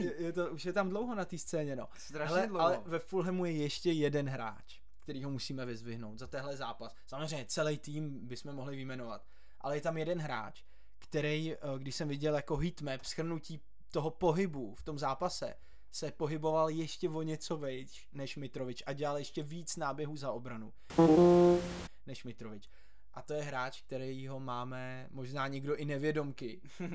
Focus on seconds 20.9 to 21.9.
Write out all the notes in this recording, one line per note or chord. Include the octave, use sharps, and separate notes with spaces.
E3
D#3
F3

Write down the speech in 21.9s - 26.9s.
než Mitrovič. A to je hráč, který ho máme, možná někdo i nevědomky,